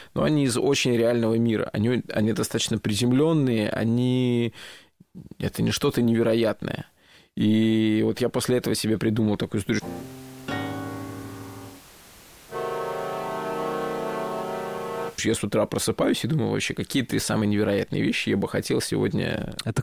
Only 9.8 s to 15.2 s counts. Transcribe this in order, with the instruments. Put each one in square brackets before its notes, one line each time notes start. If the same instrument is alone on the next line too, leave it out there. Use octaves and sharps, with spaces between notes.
[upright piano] F2 A#2 C4
C3
[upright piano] D#1 G#1 A#6 [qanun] C#4 F#5
[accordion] C3 D#3 F#3 A3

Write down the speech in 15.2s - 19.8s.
что я с утра просыпаюсь и думаю, вообще, какие три самые невероятные вещи я бы хотел сегодня... Это